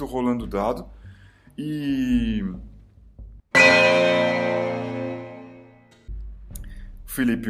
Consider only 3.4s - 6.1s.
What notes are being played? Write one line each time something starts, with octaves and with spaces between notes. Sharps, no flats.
F2 A#2 C4 B6 D7 D#7